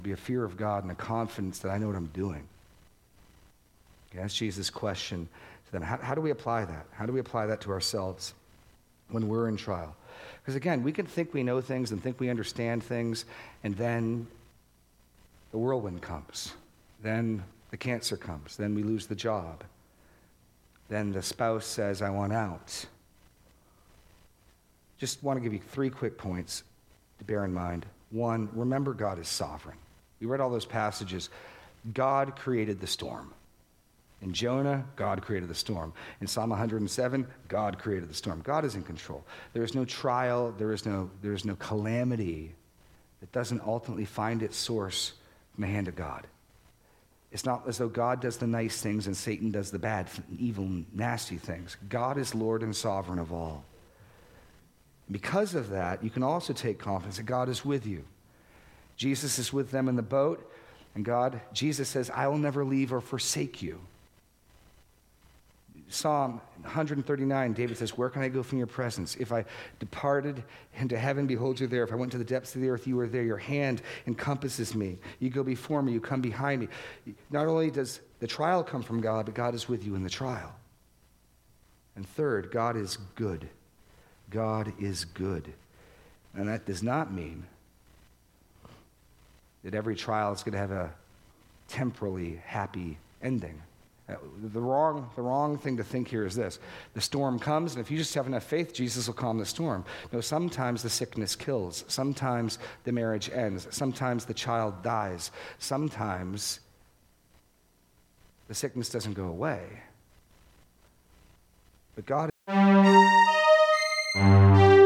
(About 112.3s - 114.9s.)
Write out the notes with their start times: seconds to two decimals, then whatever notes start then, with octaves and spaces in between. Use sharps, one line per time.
112.47 G3
112.83 A#5
113.26 D#5
113.72 C7
114.14 G2
114.53 G4